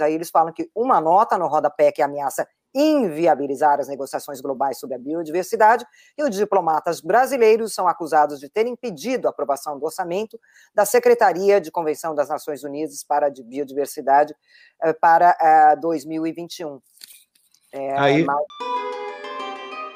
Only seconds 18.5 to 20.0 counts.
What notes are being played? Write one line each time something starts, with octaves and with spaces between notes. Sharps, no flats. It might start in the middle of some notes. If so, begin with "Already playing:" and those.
Already playing: D6
B4
G#4
G#4
D5
C5
G4
G4
D#5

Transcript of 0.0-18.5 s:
Aí eles falam que uma nota no rodapé que ameaça inviabilizar as negociações globais sobre a biodiversidade, e os diplomatas brasileiros são acusados de terem impedido a aprovação do orçamento da Secretaria de Convenção das Nações Unidas para a Biodiversidade eh, para 2021. É, aí, mas...